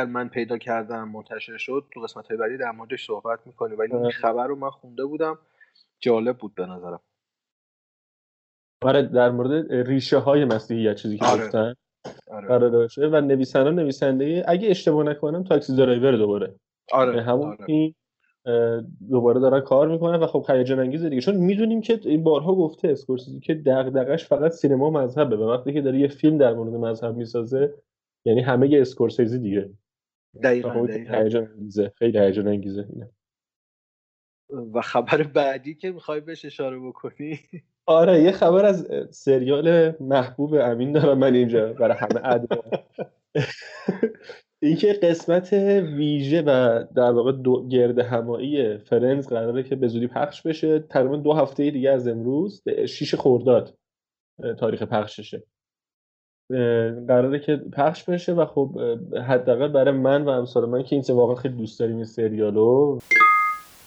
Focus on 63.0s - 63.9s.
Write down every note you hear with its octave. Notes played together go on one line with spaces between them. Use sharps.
D#6 G#6 C7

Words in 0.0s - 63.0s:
من پیدا کردم منتشر شد تو قسمت های بعدی در موردش صحبت می‌کنیم ولی این آره. خبر رو من خونده بودم جالب بود به نظرم آره در مورد ریشه های مسیحیت چیزی که آره. گفتن آره. قرار و نویسنده نویسنده اگه اشتباه نکنم تاکسی درایور دوباره آره همون آره. این دوباره دارن کار می‌کنن و خب هیجان انگیزه دیگه. چون می‌دونیم که این بارها گفته اسکورسیزی که دغدغش فقط سینما مذهبه و وقتی که داره یه فیلم در مورد مذهب می‌سازه یعنی همه یه اسکورسیزی دیگه. دقیقاً, خب هیجان انگیزه خیلی هیجان انگیزه اینه. و خبر بعدی که می‌خوای بهش اشاره بکنی؟ آره یه خبر از سریال محبوب امین دارم من اینجا برای همه ادوار. اینکه قسمت ویژه و در واقع دو گرد همایی فرنز قراره که به زودی پخش بشه تقریبا دو هفته دیگه از امروز شیش خورداد تاریخ پخششه. قراره که پخش بشه و خب حداقل برای من و امثال من که این واقعا خیلی دوست داریم این سریالو